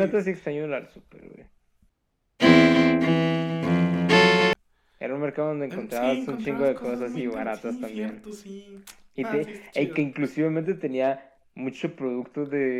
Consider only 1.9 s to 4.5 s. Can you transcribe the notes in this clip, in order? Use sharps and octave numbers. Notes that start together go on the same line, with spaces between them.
E2 C4 E4
E3
F2
F#3 F4 A4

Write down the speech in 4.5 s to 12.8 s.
Era un mercado donde encontrabas sí, un chingo de encontrabas cosas y baratas sí, también. cierto, sí. Y, Ah, te- y que inclusivamente tenía mucho producto de...